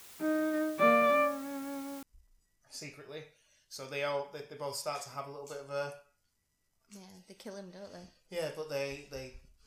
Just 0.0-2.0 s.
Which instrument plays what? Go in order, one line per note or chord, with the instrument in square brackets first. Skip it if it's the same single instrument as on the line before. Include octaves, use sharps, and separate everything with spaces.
[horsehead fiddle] D#4
A#3 D5
C#4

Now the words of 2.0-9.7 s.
secretly. So they all they, they both start to have a little bit of a yeah, they kill him, don't they? yeah, but they they